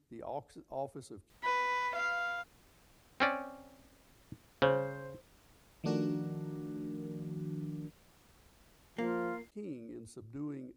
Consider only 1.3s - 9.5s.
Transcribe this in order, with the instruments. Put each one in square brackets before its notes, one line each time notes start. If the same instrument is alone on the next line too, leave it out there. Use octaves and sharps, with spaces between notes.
[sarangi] B4
F5
[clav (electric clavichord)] C4 C#4 D5
[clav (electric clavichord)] C#3 [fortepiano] C5
[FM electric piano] D#3 F3 A3 D4 F#4 A#4
[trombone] F3 [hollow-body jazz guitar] A#3 [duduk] F4